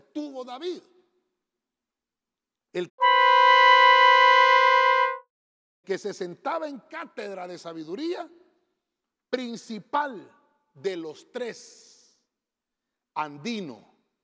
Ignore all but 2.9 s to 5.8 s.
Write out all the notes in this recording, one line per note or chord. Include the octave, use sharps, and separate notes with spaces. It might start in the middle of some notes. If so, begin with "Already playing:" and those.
B4 C5 B5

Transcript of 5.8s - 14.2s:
que se sentaba en cátedra de sabiduría principal de los tres, Andino,